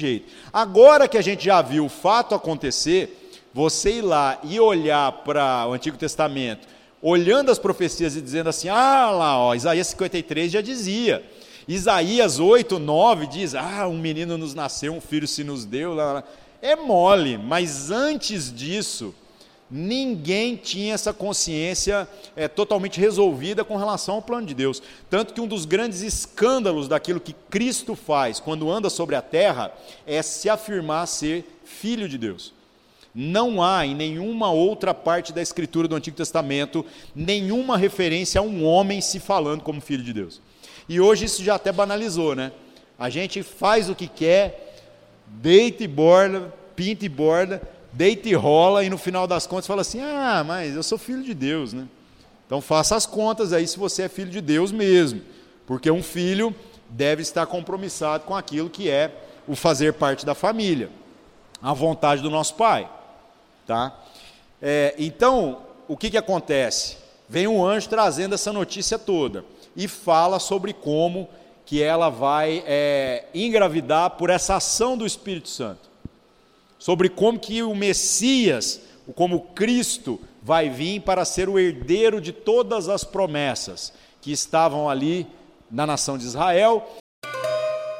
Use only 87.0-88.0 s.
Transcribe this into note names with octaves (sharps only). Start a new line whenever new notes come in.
D4
C5
D#5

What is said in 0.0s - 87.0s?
jeito. Agora que a gente já viu o fato acontecer, você ir lá e olhar para o Antigo Testamento, olhando as profecias e dizendo assim: ah lá, ó, Isaías 53 já dizia Isaías 8, 9 diz: Ah, um menino nos nasceu, um filho se nos deu. Lá, lá. É mole, mas antes disso, ninguém tinha essa consciência é, totalmente resolvida com relação ao plano de Deus. Tanto que um dos grandes escândalos daquilo que Cristo faz quando anda sobre a terra é se afirmar ser filho de Deus. Não há em nenhuma outra parte da Escritura do Antigo Testamento nenhuma referência a um homem se falando como filho de Deus. E hoje isso já até banalizou, né? A gente faz o que quer, deita e borda, pinta e borda, deita e rola, e no final das contas fala assim: ah, mas eu sou filho de Deus, né? Então faça as contas aí se você é filho de Deus mesmo, porque um filho deve estar compromissado com aquilo que é o fazer parte da família, a vontade do nosso pai, tá? É, então, o que, que acontece? vem um anjo trazendo essa notícia toda e fala sobre como que ela vai é, engravidar por essa ação do Espírito Santo, sobre como que o Messias, como Cristo, vai vir para ser o herdeiro de todas as promessas que estavam ali na nação de Israel